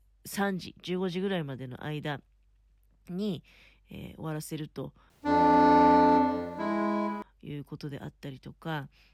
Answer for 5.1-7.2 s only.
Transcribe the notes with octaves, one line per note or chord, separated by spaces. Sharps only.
F2 D4
G#3 E4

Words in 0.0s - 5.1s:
3時、15時ぐらいまでの間 に、えー終わらせると